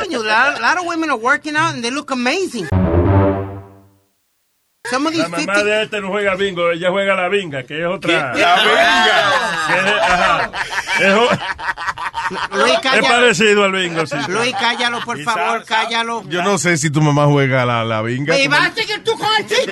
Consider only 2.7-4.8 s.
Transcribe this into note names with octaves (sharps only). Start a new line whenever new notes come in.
F#2
E2
F2
G2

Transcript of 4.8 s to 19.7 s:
Some of these la 50. mamá de este no juega bingo, ella juega la binga, que es otra. La venga. que es, ajá. Es Luis, es cállalo. parecido al bingo, sí. Luis, cállalo, por favor, cállalo. Yo no sé si tu mamá juega la, la binga. Y vas a seguir tú con el chiste.